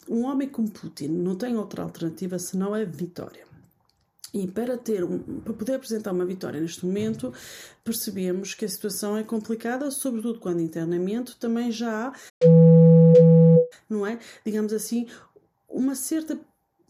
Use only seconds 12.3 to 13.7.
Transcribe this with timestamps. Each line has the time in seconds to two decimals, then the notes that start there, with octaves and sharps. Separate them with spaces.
12.43 E3
13.17 E3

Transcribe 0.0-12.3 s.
Um homem como Putin não tem outra alternativa senão a vitória. E para ter um, para poder apresentar uma vitória neste momento, percebemos que a situação é complicada, sobretudo quando internamente também já há,